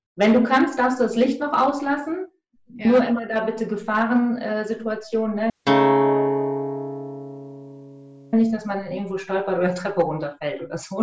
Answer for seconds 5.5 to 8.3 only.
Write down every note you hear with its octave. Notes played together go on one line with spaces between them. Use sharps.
C#3 A3 D#4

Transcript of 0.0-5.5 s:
Wenn du kannst, darfst du das Licht noch auslassen. Ja. Nur immer da bitte Gefahrensituationen, ne?